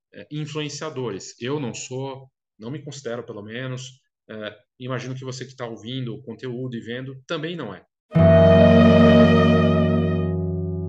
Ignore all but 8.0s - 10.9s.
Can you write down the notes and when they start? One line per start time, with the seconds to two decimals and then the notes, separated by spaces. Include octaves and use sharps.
8.15 F#2 E3 A#3 D#5